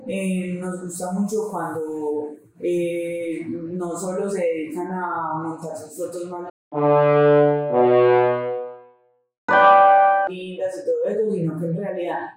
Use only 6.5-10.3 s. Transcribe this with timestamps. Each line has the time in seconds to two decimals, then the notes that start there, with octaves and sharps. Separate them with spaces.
6.74 D3
7.71 B2
9.48 B4 D5 G5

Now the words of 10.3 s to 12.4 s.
lindas y todo eso, sino que en realidad